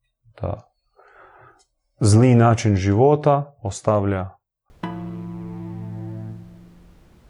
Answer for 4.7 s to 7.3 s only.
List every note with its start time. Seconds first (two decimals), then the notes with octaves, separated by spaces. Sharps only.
4.83 A2 F3 E4 B5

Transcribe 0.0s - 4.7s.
Da zli način života ostavlja